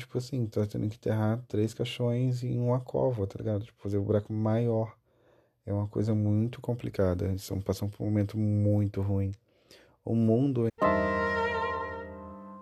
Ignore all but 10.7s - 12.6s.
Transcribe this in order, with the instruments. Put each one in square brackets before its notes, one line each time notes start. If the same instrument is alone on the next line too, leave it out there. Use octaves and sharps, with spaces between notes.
[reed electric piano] E2 D#5 [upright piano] G2 D#4 E5 [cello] A#4 [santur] C5 A5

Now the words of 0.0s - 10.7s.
tipo assim, tá tendo que enterrar três caixões em uma cova, tá ligado? Tipo, fazer o um buraco maior. É uma coisa muito complicada. Estamos passando por um momento muito ruim. O mundo, a